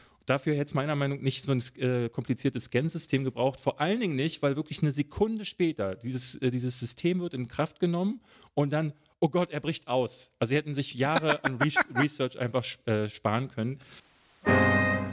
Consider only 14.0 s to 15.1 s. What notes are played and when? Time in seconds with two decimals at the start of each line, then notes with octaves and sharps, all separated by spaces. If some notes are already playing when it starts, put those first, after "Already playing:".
14.46 B1 G2 C3 G#3 C5 D#5